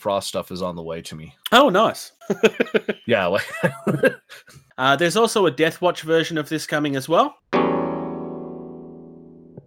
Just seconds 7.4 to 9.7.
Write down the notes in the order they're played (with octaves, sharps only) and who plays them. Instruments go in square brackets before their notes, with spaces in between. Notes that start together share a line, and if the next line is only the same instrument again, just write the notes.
[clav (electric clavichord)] E2 F#3 G3 A3 B3 C#4